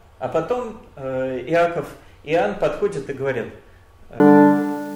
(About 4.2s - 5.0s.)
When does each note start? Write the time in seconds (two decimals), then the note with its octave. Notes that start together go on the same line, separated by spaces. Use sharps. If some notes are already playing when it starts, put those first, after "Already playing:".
Already playing: D3 G3 D4